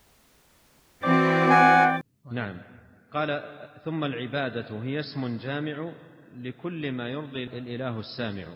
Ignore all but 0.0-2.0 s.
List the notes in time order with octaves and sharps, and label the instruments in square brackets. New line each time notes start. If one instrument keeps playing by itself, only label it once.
[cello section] E3 C4 F#4 [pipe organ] D5 G5 D6
[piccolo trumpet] F#5 [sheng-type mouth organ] G#5